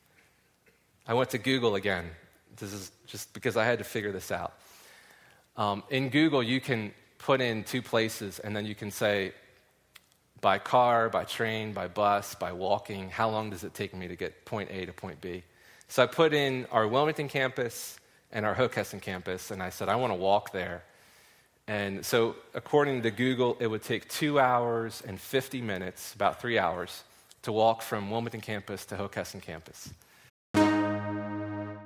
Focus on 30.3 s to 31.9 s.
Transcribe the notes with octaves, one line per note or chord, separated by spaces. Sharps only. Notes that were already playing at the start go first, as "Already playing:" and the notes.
G#2 D#4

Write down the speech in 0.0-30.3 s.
I went to Google again. This is just because I had to figure this out. Um, in Google, you can put in two places and then you can say, by car, by train, by bus, by walking, how long does it take me to get point A to point B? So I put in our Wilmington campus and our Hockessin campus, and I said, I want to walk there. And so, according to Google, it would take two hours and 50 minutes, about three hours, to walk from Wilmington campus to Hockessin campus.